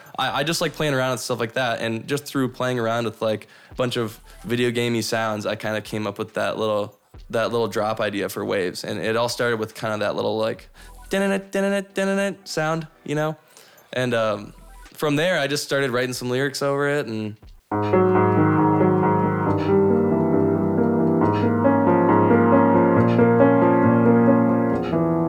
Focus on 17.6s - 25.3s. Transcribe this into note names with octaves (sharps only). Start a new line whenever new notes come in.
G#2
F#3
G#2
D#3
G#2
F#3
G#2
D#3
G2
G3
A#3
E3
G2
G3
A#3
E3
G#2
A#3
C#4
F3
G#2
A#3
C#4
F3
A#2
A#3
C#4
F3
A#2
A#3
C#4
F3
E2
E3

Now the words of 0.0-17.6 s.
I, I just like playing around with stuff like that. And just through playing around with like a bunch of video gamey sounds i kind of came up with that little that little drop idea for waves. And it all started with kind of that little like sound you know and um, from there i just started writing some lyrics over it and